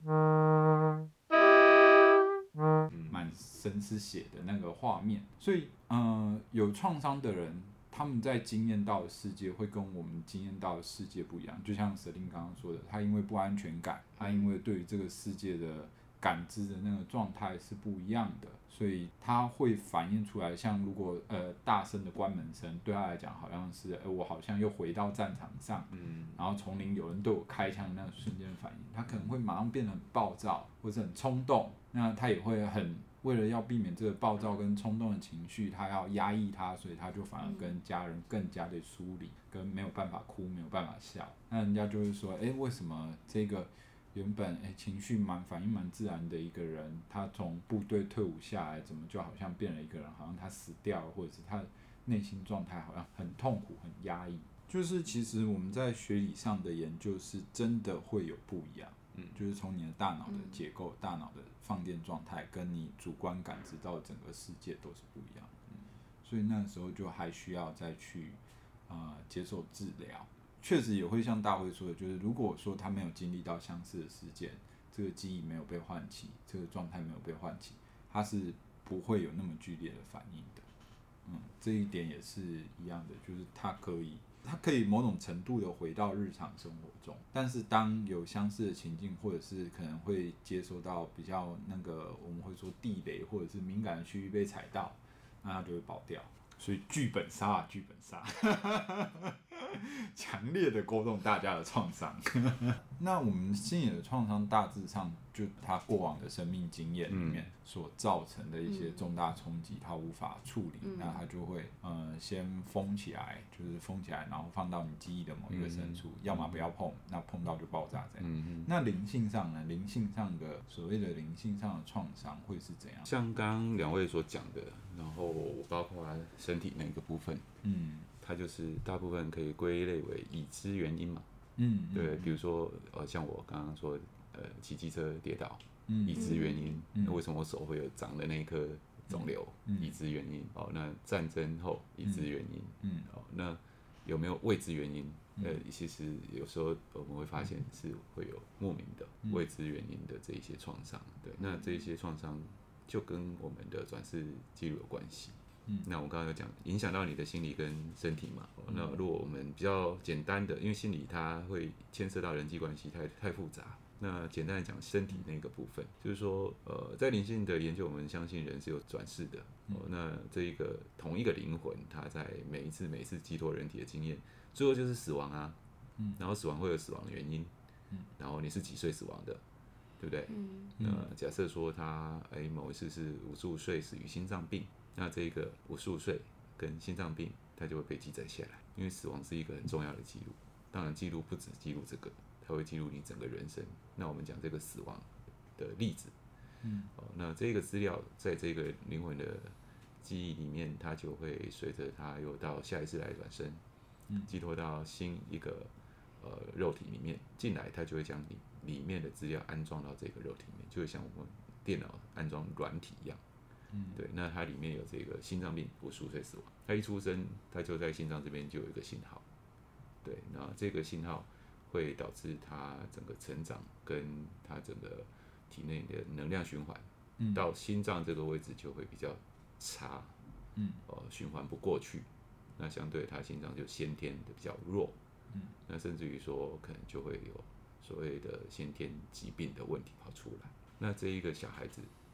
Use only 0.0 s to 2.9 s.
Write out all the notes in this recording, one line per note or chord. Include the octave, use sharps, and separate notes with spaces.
D#3
E4 G4 D#5
D#3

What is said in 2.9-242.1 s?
满身是血的那个画面。所以，呃，有创伤的人。他们在经验到的世界会跟我们经验到的世界不一样，就像舍令刚刚说的，他因为不安全感，他因为对于这个世界的感知的那个状态是不一样的，所以他会反映出来。像如果呃大声的关门声对他来讲好像是，哎，我好像又回到战场上，嗯，然后丛林有人对我开枪那个瞬间反应，他可能会马上变得很暴躁或者很冲动，那他也会很。为了要避免这个暴躁跟冲动的情绪，他要压抑他，所以他就反而跟家人更加的疏离，跟没有办法哭，没有办法笑。那人家就会说，诶，为什么这个原本诶情绪蛮反应蛮自然的一个人，他从部队退伍下来，怎么就好像变了一个人，好像他死掉了，或者是他内心状态好像很痛苦、很压抑。就是其实我们在学理上的研究是真的会有不一样。嗯，就是从你的大脑的结构、嗯、大脑的放电状态，跟你主观感知到整个世界都是不一样的。嗯，所以那时候就还需要再去呃接受治疗。确实也会像大辉说的，就是如果说他没有经历到相似的事件，这个记忆没有被唤起，这个状态没有被唤起，他是不会有那么剧烈的反应的。嗯，这一点也是一样的，就是他可以。他可以某种程度的回到日常生活中，但是当有相似的情境，或者是可能会接收到比较那个我们会说地雷或者是敏感的区域被踩到，那他就会爆掉。所以剧本杀啊，剧本杀，强烈的勾动大家的创伤。那我们心理的创伤大致上，就他过往的生命经验里面所造成的一些重大冲击，他无法处理，嗯、那他就会呃先封起来，就是封起来，然后放到你记忆的某一个深处，嗯、要么不要碰，那碰到就爆炸这样。那灵性上呢？灵性上的所谓的灵性上的创伤会是怎样？像刚刚两位所讲的，然后包括身体那个部分，嗯，它就是大部分可以归类为已知原因嘛，嗯，对，比如说呃，像我刚刚说，呃，骑机车跌倒，嗯，已知原因，那为什么我手会有长的那一颗肿瘤？已知原因，哦，那战争后已知原因，嗯，哦，那有没有未知原因？呃，其实有时候我们会发现是会有莫名的未知原因的这一些创伤，对，那这一些创伤就跟我们的转世记录有关系。嗯，那我刚刚有讲，影响到你的心理跟身体嘛。嗯、那如果我们比较简单的，因为心理它会牵涉到人际关系，太太复杂。那简单的讲，身体那个部分，就是说，呃，在灵性的研究，我们相信人是有转世的。哦，那这一个同一个灵魂，它在每一次每一次寄托人体的经验，最后就是死亡啊。嗯。然后死亡会有死亡的原因。嗯。然后你是几岁死亡的，对不对？嗯。那假设说他哎某一次是五十五岁死于心脏病，那这个五十五岁跟心脏病，它就会被记载下来，因为死亡是一个很重要的记录。当然，记录不止记录这个。它会记录你整个人生。那我们讲这个死亡的例子，嗯，哦，那这个资料在这个灵魂的记忆里面，它就会随着它又到下一次来转生，嗯，寄托到新一个呃肉体里面进来，它就会将里里面的资料安装到这个肉体里面，就会像我们电脑安装软体一样，嗯，对。那它里面有这个心脏病，五十五岁死亡，他一出生，他就在心脏这边就有一个信号，对，那这个信号。会导致他整个成长跟他整个体内的能量循环，嗯，到心脏这个位置就会比较差，嗯，呃，循环不过去，那相对他心脏就先天的比较弱，嗯，那甚至于说可能就会有所谓的先天疾病的问题跑出来。那这一个小孩子，